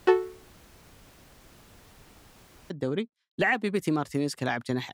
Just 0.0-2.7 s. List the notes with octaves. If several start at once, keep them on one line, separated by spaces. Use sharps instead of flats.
F#4 A4